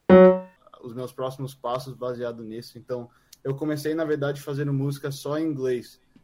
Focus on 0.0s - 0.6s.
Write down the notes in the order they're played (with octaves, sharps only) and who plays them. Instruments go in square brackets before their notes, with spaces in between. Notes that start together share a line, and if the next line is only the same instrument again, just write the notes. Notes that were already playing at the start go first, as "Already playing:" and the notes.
[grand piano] F#3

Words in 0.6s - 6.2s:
os meus próximos passos baseado nisso. Então, eu comecei, na verdade, fazendo música só em inglês.